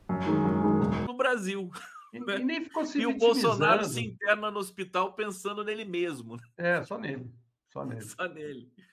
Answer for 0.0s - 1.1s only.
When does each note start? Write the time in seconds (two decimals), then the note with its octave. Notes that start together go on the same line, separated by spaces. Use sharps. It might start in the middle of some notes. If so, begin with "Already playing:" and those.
0.09 F#2
0.26 D#3 G#3
0.45 F#2
0.62 D#3 G#3
0.80 E1